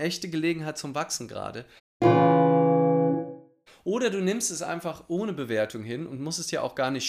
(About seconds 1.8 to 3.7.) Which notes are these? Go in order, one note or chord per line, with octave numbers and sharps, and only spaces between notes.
C#3 E3 F4